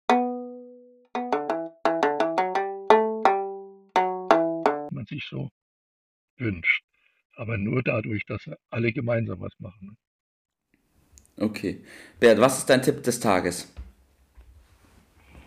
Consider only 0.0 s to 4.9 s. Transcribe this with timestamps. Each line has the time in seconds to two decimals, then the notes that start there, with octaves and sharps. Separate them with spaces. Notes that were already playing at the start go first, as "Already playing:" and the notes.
0.09 B3
1.15 B3
1.32 D3
1.50 E3
1.85 E3
2.03 D3
2.20 E3
2.38 F#3
2.55 G3
2.90 A3
3.25 G3
3.96 F#3
4.31 E3
4.66 D3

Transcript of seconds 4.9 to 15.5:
man sich so wünscht. Aber nur dadurch, dass alle gemeinsam was machen. Okay. Bert, was ist dein Tipp des Tages?